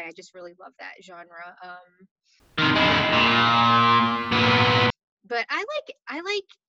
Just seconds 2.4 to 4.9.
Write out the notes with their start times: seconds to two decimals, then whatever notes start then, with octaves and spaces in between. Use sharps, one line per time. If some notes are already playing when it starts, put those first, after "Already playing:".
2.58 C3 D#3
2.76 G#3 E4
3.12 A#2
4.32 A#2 B3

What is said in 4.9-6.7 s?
but I like, I like